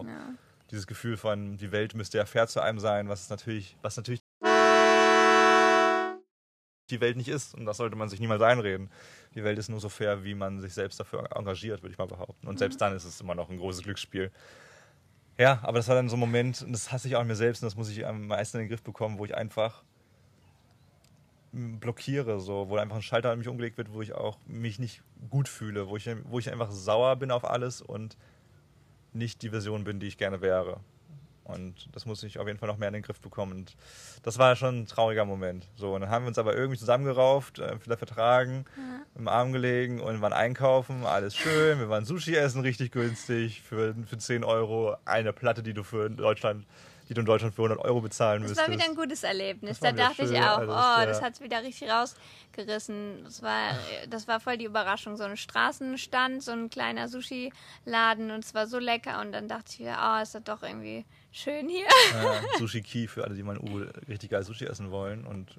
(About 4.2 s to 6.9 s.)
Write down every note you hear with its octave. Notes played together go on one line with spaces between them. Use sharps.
A3 E4 F#4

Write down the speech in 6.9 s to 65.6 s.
die Welt nicht ist. Und das sollte man sich niemals einreden. Die Welt ist nur so fair, wie man sich selbst dafür engagiert, würde ich mal behaupten. Und selbst dann ist es immer noch ein großes Glücksspiel. Ja, aber das war dann so ein Moment, und das hasse ich auch an mir selbst, und das muss ich am meisten in den Griff bekommen, wo ich einfach m, blockiere, so, wo einfach ein Schalter an mich umgelegt wird, wo ich auch mich nicht gut fühle, wo ich, wo ich einfach sauer bin auf alles und nicht die Version bin, die ich gerne wäre. Und das muss ich auf jeden Fall noch mehr in den Griff bekommen. Und das war schon ein trauriger Moment. So, und dann haben wir uns aber irgendwie zusammengerauft, äh, wieder vertragen, ja. im Arm gelegen und waren einkaufen, alles schön. Wir waren Sushi essen, richtig günstig, für, für 10 Euro eine Platte, die du für Deutschland die du in Deutschland für 100 Euro bezahlen müsstest. Das war wieder ein gutes Erlebnis. Da dachte schön, ich auch, alles, oh, ja. das hat es wieder richtig rausgerissen. Das war, das war voll die Überraschung. So ein Straßenstand, so ein kleiner Sushi-Laden und es war so lecker. Und dann dachte ich wieder, oh, ist das doch irgendwie schön hier. Ja, Sushi Key für alle, die mal in U richtig geil Sushi essen wollen und